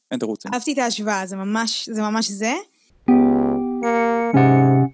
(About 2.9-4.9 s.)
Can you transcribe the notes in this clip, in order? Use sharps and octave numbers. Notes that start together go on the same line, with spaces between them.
C#2 B3 G4
A#3 C#7
G#2 C3 C#4 F#5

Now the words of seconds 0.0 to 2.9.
אין תירוצים. אהבתי את ההשוואה, זה ממש זה. ממש זה.